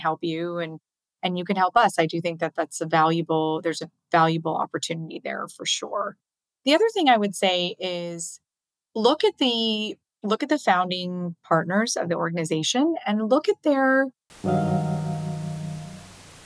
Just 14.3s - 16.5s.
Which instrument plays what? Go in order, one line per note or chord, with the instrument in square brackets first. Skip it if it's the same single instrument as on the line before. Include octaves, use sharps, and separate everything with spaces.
[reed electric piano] G2 D#3 F#3 D#5 F5